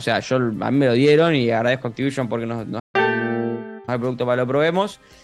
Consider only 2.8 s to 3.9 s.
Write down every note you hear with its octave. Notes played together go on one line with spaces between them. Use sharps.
A#2 A3 G4 A4